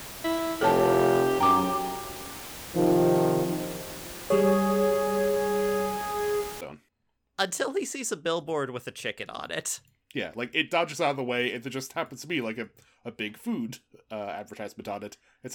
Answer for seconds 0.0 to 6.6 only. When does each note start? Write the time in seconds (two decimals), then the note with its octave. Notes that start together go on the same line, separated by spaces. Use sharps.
0.24 E4
0.61 F1 G4 A4 C#5 A5
1.40 F#2 G5 A#5 D6
2.74 C3 D#3 F3
4.30 G3 G#4 C#5